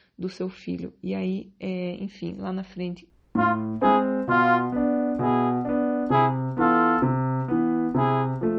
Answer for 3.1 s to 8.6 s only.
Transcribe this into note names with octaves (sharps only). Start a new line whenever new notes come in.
A2 F4
G#3 C4 E4 G#4
B2 F4
B3 D4
B2 E4 G#4
B3 D4
C3 E4 G#4
E3 B3 F4 A4
C3
E3 B3
C3 E4 G#4
F3 A3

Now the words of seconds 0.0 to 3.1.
do seu filho. E aí, é, enfim, lá na frente